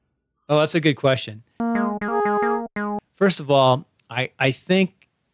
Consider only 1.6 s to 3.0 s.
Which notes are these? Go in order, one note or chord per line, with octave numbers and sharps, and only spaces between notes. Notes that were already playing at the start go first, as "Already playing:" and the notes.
Already playing: A#3
G#3
G#3
A#3 G#4
G#3
A#3
G#3